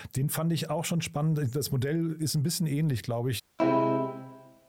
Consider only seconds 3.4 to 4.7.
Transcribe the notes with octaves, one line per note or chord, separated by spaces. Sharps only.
C3 G#3 C4 E4